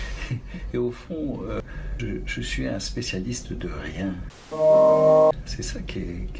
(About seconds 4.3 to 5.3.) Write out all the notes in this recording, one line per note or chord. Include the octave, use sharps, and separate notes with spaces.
D#3
G3 C4
D#3
G3 C4